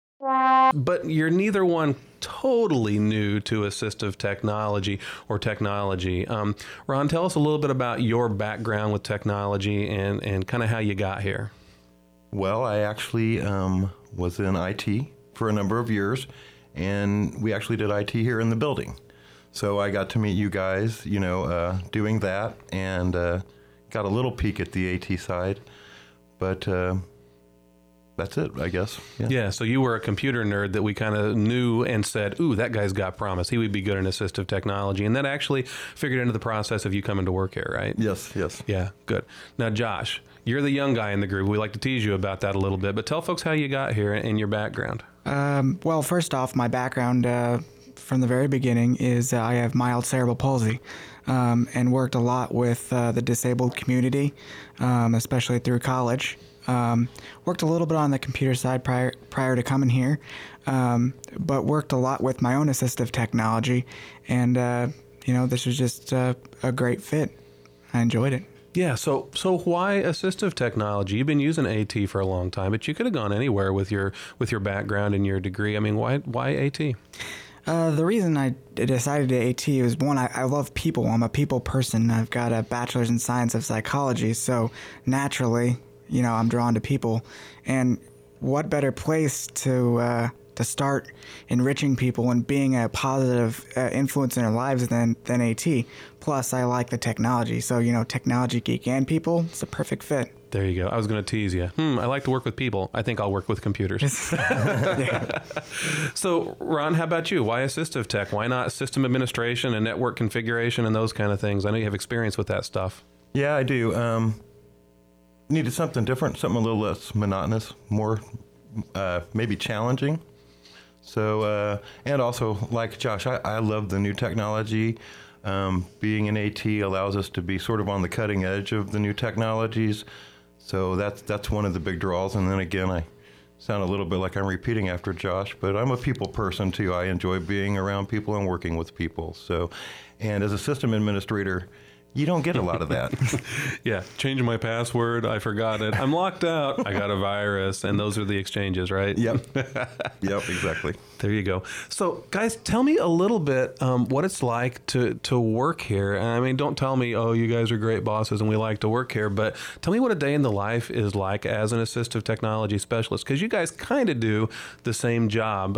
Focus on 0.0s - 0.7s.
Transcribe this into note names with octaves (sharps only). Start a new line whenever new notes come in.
C4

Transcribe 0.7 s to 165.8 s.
But you're neither one totally new to assistive technology or technology. Um, Ron, tell us a little bit about your background with technology and, and kind of how you got here. Well, I actually um, was in IT for a number of years, and we actually did IT here in the building. So I got to meet you guys, you know, uh, doing that, and uh, got a little peek at the AT side, but uh, that's it, I guess. Yeah. So you were a computer nerd that we kind of knew and said, "Ooh, that guy's got promise. He would be good in assistive technology," and that actually figured into the process of you coming to work here, right? Yes. Yes. Yeah. Good. Now, Josh, you're the young guy in the group. We like to tease you about that a little bit, but tell folks how you got here and your background. Um, well, first off, my background uh, from the very beginning is uh, I have mild cerebral palsy um, and worked a lot with uh, the disabled community, um, especially through college. Um, worked a little bit on the computer side prior prior to coming here, um, but worked a lot with my own assistive technology, and uh, you know this was just uh, a great fit. I enjoyed it. Yeah, so so why assistive technology? You've been using AT for a long time, but you could have gone anywhere with your with your background and your degree. I mean, why why AT? Uh, the reason I decided to AT was one, I, I love people. I'm a people person. I've got a bachelor's in science of psychology, so naturally, you know, I'm drawn to people. And what better place to uh, to start enriching people and being a positive uh, influence in their lives than than AT. Plus, I like the technology, so you know, technology geek and people, it's a perfect fit. There you go. I was going to tease you. Hmm, I like to work with people. I think I'll work with computers. so, Ron, how about you? Why assistive tech? Why not system administration and network configuration and those kind of things? I know you have experience with that stuff. Yeah, I do. Um, needed something different, something a little less monotonous, more uh, maybe challenging. So, uh, and also, like Josh, I, I love the new technology. Um, being an AT allows us to be sort of on the cutting edge of the new technologies. So that's that's one of the big draws. And then again, I sound a little bit like I'm repeating after Josh, but I'm a people person too. I enjoy being around people and working with people. So, and as a system administrator, you don't get a lot of that. yeah, changing my password, I forgot it. I'm locked out. I got a virus, and those are the exchanges, right? Yep. yep. Exactly. There you go. So, guys, tell me a little bit um, what it's like to to work here. I mean, don't tell me, oh, you guys are great bosses and we like to work here, but tell me what a day in the life is like as an assistive technology specialist, because you guys kind of do the same job.